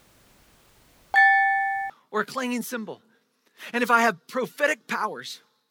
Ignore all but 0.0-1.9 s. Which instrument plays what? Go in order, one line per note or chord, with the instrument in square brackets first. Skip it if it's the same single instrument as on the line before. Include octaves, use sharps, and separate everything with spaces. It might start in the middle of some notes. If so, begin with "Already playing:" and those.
[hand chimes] G5 A6 C#7